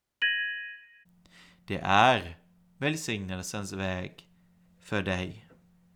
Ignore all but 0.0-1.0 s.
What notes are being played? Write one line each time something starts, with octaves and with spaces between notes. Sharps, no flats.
G#6 A#6 D#7 F#7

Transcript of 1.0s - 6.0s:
Det är välsignelsens väg för dig.